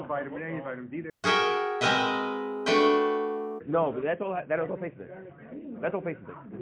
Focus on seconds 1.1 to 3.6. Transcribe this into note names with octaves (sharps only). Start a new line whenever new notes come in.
F#4 G#4 A#4 E5 G5
G#3 C4 A#4 B4 D#5 E5
A3 D4 F#4 B4 G5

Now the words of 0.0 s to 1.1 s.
Vitamin D.